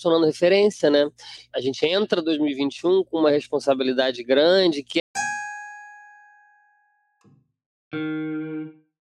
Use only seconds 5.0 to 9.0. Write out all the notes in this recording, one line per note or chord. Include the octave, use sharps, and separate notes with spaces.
G5 G#5
D#3